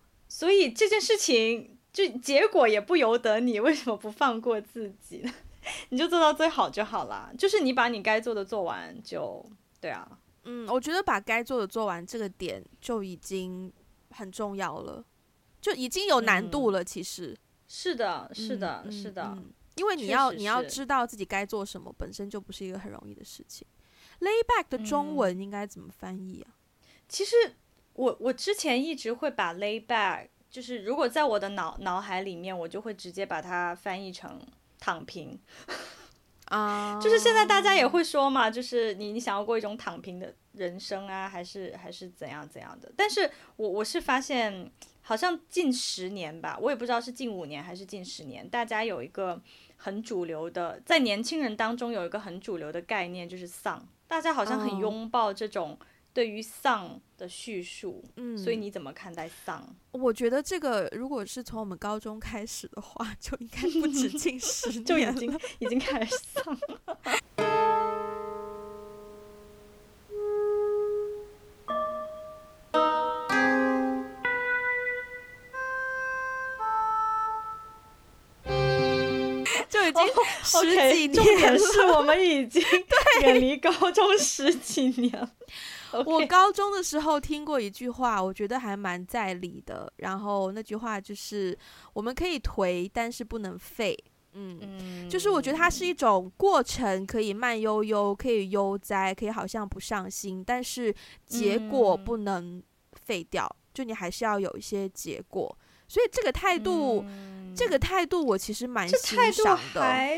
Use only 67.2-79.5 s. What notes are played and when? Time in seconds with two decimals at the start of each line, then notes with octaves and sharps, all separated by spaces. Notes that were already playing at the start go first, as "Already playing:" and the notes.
67.38 G#3 A4
70.09 G#4
71.68 D#5 D6
72.74 D#4 B4 E6
73.29 C4 G4 G#4
74.25 B4
75.53 C5
76.59 A4
78.45 B1 C#3 G4 C5
78.76 G2 D#3 C4
79.10 C4